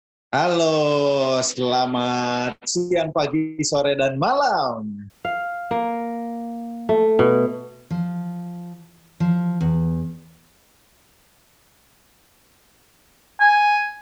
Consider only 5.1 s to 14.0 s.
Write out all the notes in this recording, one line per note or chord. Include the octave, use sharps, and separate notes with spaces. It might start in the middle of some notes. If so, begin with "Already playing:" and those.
F5
A#3
A3
B2
F3
F3
E2
G#5